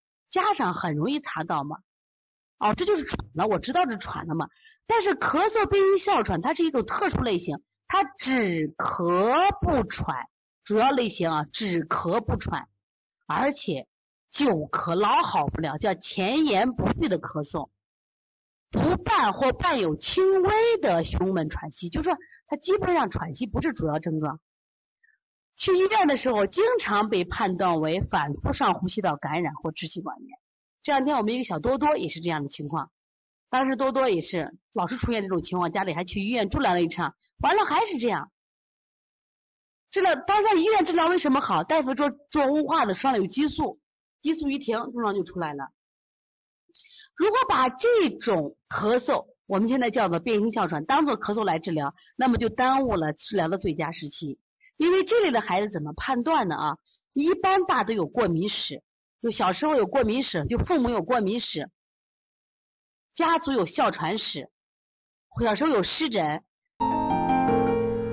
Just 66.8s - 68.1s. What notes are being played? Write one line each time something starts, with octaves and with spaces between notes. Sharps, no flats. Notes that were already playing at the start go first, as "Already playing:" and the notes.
Already playing: A2 C4 A5 A#5
D#4 A5
F3 G5
C4 G5
A2 A#4
A#4